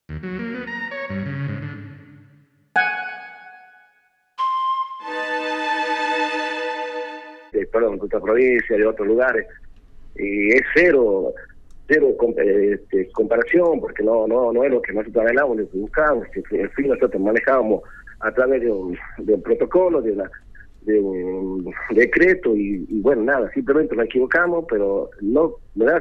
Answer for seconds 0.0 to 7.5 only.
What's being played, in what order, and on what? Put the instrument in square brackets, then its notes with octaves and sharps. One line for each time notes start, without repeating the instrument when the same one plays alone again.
[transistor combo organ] D#2
F#3
A#3
B3
A#5
C#5
G2
C#3
G#2
D3
[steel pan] F#5 G#5
[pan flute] C6
[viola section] D#4 B4 A5